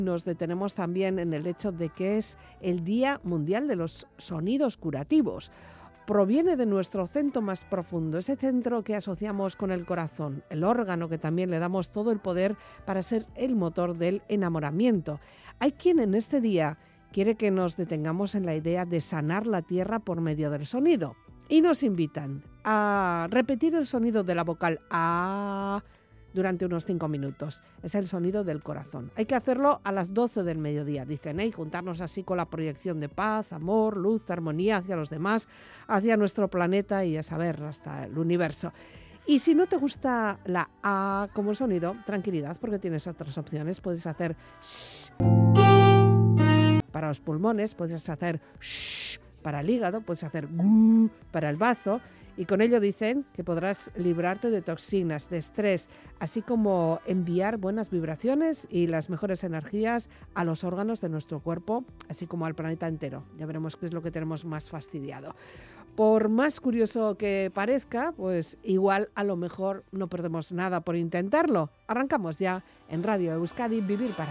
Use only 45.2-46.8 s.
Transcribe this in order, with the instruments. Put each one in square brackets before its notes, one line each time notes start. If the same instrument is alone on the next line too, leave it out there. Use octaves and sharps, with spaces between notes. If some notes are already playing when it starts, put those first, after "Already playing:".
Already playing: [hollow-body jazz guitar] A2 F3 C4 F4
[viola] G4
D#4